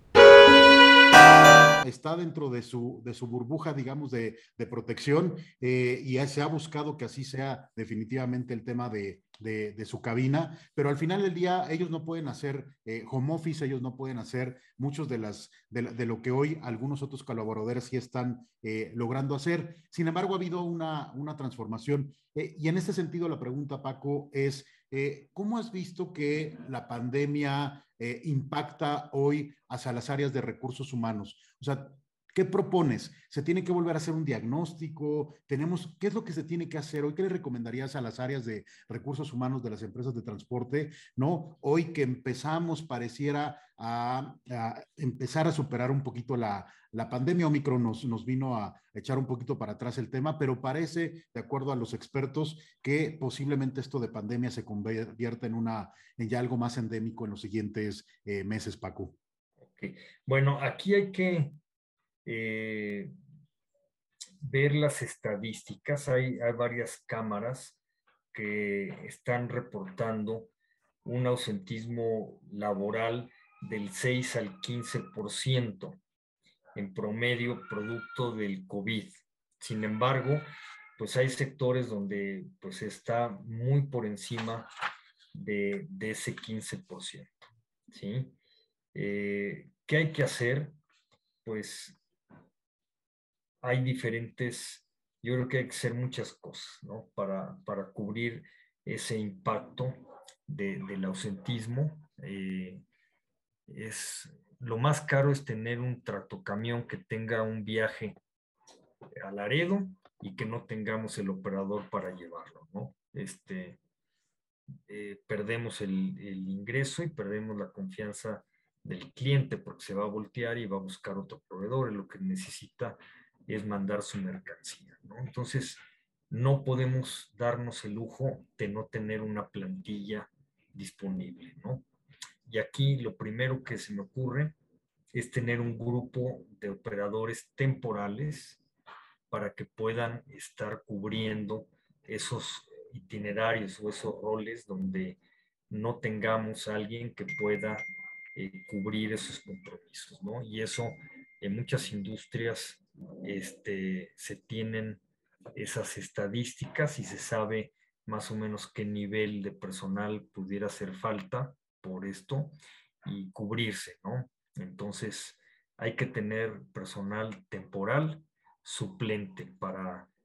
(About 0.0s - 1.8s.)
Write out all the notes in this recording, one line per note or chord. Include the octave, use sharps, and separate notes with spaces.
G#4 A#4 B4 C#5
C#4
D#3 A#3 D#4 F#4 G4
D5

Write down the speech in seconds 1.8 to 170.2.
Está dentro de su, de su burbuja, digamos, de, de protección eh, y se ha buscado que así sea definitivamente el tema de, de, su cabina, pero al final del día ellos no pueden hacer eh, home office, ellos no pueden hacer muchos de, las, de, lo que hoy algunos otros colaboradores sí están eh, logrando hacer. Sin embargo, ha habido una, una transformación. Eh, y en este sentido, la pregunta, Paco, es, eh, ¿cómo has visto que la pandemia impacta hoy hacia las áreas de recursos humanos? O sea, ¿Qué propones? ¿Se tiene que volver a hacer un diagnóstico? ¿Tenemos, ¿Qué es lo que se tiene que hacer hoy? ¿Qué le recomendarías a las áreas de recursos humanos de las empresas de transporte? ¿No? Hoy que empezamos, pareciera a, empezar a superar un poquito la, la pandemia. Omicron nos, nos vino a echar un poquito para atrás el tema, pero parece, de acuerdo a los expertos, que posiblemente esto de pandemia se convierta en, una, en ya algo más endémico en los siguientes eh, meses, Paco. Okay. Bueno, aquí hay que eh, ver las estadísticas. Hay, hay varias cámaras que están reportando un ausentismo laboral del 6 al 15% en promedio producto del COVID. Sin embargo, pues hay sectores donde pues está muy por encima de, ese 15%. ¿sí? Eh, ¿Qué hay que hacer? Pues hay diferentes, yo creo que hay que hacer muchas cosas, ¿no? Para, para cubrir ese impacto del ausentismo. Eh, es, lo más caro es tener un tractocamión que tenga un viaje a Laredo y que no tengamos el operador para llevarlo, ¿no? Este, eh, perdemos el, el, ingreso y perdemos la confianza del cliente porque se va a voltear y va a buscar otro proveedor, es lo que necesita es mandar su mercancía, ¿no? Entonces, no podemos darnos el lujo de no tener una plantilla disponible, ¿no? Y aquí lo primero que se me ocurre es tener un grupo de operadores temporales para que puedan estar cubriendo esos itinerarios o esos roles donde no tengamos alguien que pueda eh, cubrir esos compromisos, ¿no? Y eso en muchas industrias este, se tienen esas estadísticas y se sabe más o menos qué nivel de personal pudiera hacer falta por esto y cubrirse, ¿no? Entonces, hay que tener personal temporal suplente para